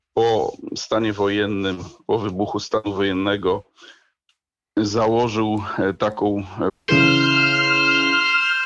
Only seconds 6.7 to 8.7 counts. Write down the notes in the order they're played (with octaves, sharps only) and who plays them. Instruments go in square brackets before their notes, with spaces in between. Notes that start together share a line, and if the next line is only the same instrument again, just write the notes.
[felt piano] C#3 E3 G#4 [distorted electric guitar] C5 [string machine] F6